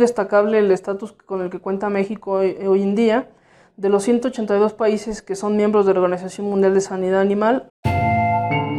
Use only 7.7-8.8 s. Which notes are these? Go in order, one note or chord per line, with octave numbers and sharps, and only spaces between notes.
A1 F5 A5
D3 C#7 F7